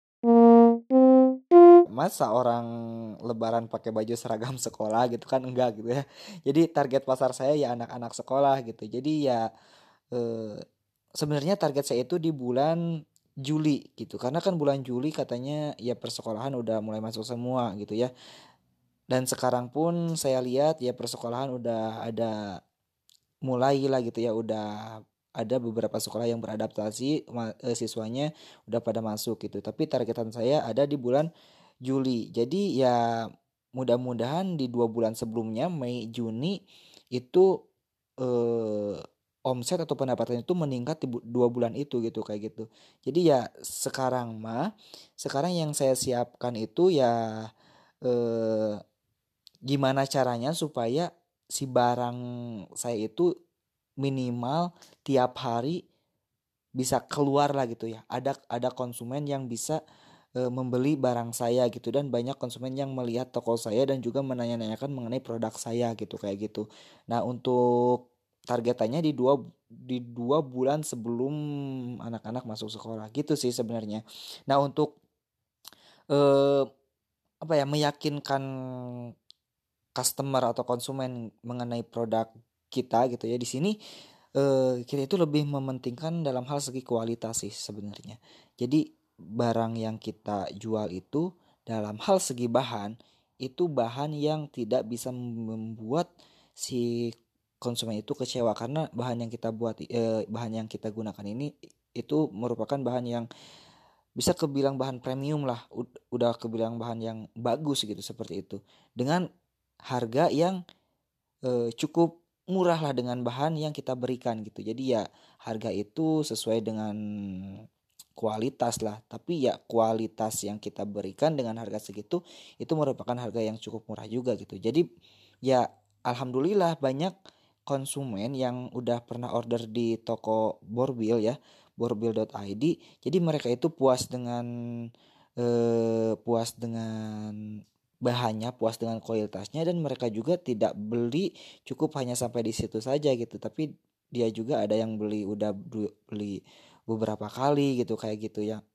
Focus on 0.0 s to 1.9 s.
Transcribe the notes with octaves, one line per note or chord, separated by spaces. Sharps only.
A#3
C4
F4